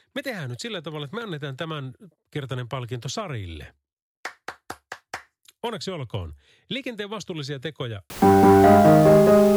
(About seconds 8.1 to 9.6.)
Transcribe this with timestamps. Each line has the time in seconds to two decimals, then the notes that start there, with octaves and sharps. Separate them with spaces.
8.22 G2 G5
8.43 G2 G5
8.64 G#3 F5
8.84 D#3 D#5
9.05 G#3 G4
9.26 G#3 G4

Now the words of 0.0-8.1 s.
Me tehdään nyt sillä tavalla, että me annetaan tämän kertainen palkinto Sarille. Onneksi olkoon. Liikenteen vastuullisia tekoja.